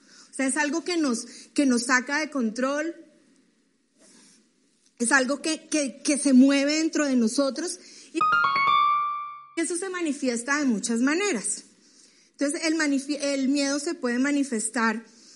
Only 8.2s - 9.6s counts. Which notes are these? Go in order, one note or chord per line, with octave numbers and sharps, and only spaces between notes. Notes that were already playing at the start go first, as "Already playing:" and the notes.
D#6
F6
C#6
C#7
D6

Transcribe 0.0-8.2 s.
O sea, es algo que nos, que nos saca de control, es algo que, que, que se mueve dentro de nosotros y